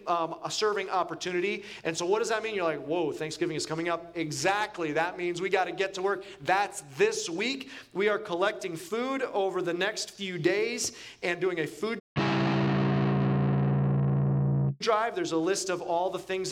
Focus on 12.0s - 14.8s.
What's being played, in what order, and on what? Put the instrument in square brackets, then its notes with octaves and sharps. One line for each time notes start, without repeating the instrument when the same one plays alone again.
[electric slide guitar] C#3 G3 E4 G4 G#5